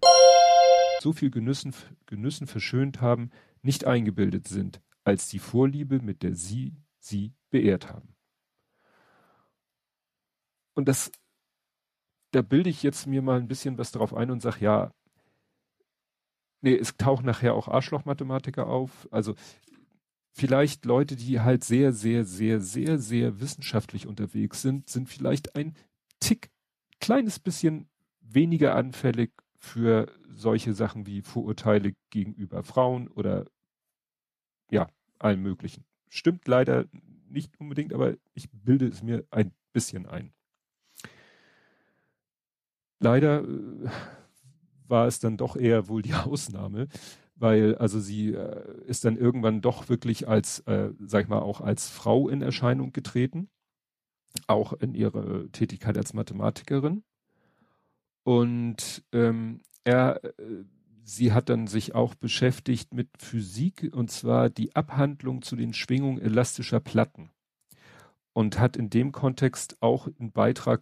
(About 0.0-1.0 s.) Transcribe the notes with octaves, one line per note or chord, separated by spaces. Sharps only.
C5 F5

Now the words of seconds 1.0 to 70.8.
so viel Genüssen, Genüssen verschönt haben, nicht eingebildet sind, als die Vorliebe, mit der sie sie beehrt haben. Und das, da bilde ich jetzt mir mal ein bisschen was darauf ein und sage, ja, nee, es tauchen nachher auch Arschloch-Mathematiker auf. Also vielleicht Leute, die halt sehr, sehr, sehr, sehr, sehr wissenschaftlich unterwegs sind, sind vielleicht ein Tick, kleines bisschen weniger anfällig für solche Sachen wie Vorurteile gegenüber Frauen oder ja, allem möglichen. Stimmt leider nicht unbedingt, aber ich bilde es mir ein bisschen ein. Leider äh, war es dann doch eher wohl die Ausnahme, weil also sie äh, ist dann irgendwann doch wirklich als, äh, sag ich mal, auch als Frau in Erscheinung getreten, auch in ihrer Tätigkeit als Mathematikerin. Und ähm, er, äh, sie hat dann sich auch beschäftigt mit Physik und zwar die Abhandlung zu den Schwingungen elastischer Platten und hat in dem Kontext auch einen Beitrag